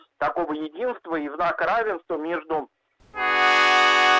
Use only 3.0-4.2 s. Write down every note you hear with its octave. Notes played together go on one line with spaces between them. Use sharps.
B3 D4 F#4 G#4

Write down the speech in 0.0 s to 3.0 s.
такого единства и знака равенства между